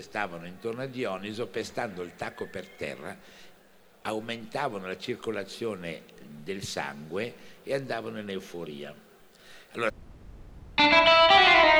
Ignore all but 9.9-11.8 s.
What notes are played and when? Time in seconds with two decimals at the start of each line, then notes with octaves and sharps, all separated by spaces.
10.79 D4
10.92 E4
11.07 E4
11.30 G4
11.38 F#4
11.47 F4
11.54 E4
11.63 D#4